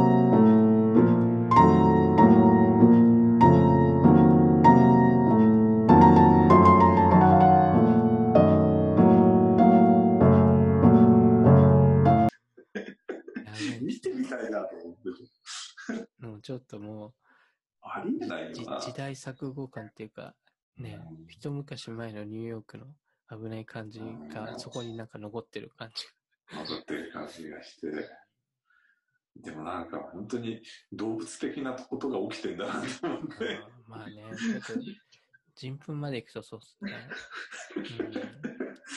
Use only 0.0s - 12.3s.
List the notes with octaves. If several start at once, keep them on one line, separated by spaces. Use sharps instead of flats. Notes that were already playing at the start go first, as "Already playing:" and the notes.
Already playing: C3 F#3 A#3 A#5
A2 A3
A#2 F3 A#3
C6
F2 D#3 F#3 A3 A#5
A2 F#3 A#3 A#5
A#2 F3 A#3
F2 C#3 F3 A3 A#5
F2 D#3 F#3 A#3
C3 F#3 A#3 A#5
A2 A3
F2 D#3 F#3 A#3 A5
A#5
A5
F#2 F3 A3 C6
C6
A#5
A5
F#2 D#3 F#3 A5
F#5
F5
F#5
A#2 F3 A3
F#2 D#3 A3 D#5
A2 F#3 A#3
A2 F#3 A#3 F5
F#2 C#3 A3
A#2 F#3 A3
F#2 C#3 A3
A2 A3 F5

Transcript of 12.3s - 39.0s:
てやばい見てみたいなと思って。もうちょっともありえないよな。時代錯誤感っていうか、ね、うん一昔前のニューヨークの危ない感じが、そこになんか残ってる感じ戻ってる感じがして。でもなんか本当に動物的なことが起きてんだなと思って。まあね、人糞まで行くとそうっすね。